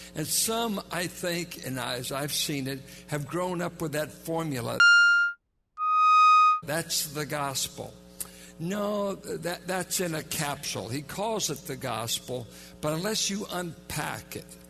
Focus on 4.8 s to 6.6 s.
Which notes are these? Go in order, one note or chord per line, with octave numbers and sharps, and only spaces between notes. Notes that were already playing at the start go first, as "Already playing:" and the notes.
Already playing: F6
D#6